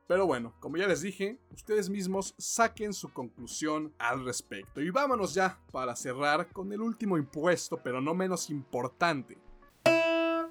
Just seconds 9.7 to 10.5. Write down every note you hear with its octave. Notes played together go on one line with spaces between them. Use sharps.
E4